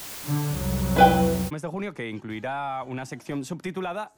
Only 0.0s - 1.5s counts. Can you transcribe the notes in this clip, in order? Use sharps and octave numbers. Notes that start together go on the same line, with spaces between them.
D3
C2 F2 F#3
E4 B4 G5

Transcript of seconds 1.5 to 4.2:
mes de junio que incluirá una sección subtitulada